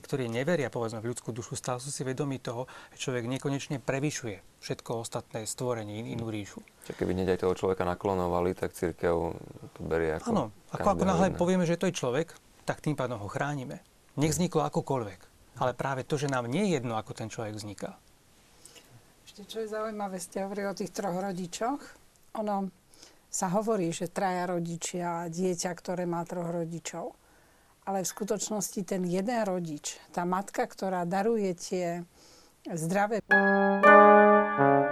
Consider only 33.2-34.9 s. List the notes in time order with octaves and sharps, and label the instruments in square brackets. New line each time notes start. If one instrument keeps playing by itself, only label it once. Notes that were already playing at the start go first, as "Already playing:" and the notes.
[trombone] G3 [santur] G#5
[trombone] G#3 [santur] D4 D5
[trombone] C#3